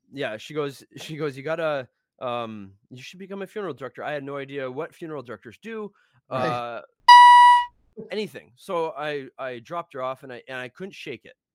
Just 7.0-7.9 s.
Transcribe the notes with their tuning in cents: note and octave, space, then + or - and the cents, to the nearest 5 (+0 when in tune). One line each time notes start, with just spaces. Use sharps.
B5 -25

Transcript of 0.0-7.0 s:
Yeah, she goes, she goes, You gotta um you should become a funeral director. I had no idea what funeral directors do, Right. uh